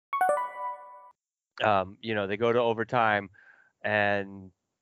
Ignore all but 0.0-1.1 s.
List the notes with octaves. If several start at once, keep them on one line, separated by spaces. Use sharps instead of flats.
C#6
F#5
D5
B5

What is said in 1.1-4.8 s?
um, you know, they go to overtime and